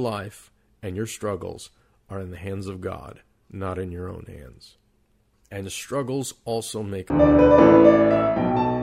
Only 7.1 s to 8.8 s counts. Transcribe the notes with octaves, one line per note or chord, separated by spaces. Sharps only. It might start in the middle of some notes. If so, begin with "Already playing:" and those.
Already playing: E1 D2 D3
D5
B4
D5
A1 A2 E3 B4
D5
E5
B1 B2 G5
A5